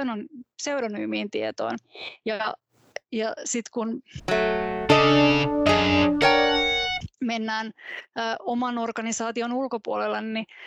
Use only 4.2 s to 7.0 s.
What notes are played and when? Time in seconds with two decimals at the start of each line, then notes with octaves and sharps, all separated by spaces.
4.28 F#3 A3
4.90 C#3 D4 A4 D#5
5.66 F#2 G#4 D#5
6.22 A#4 C#5 F#5 G5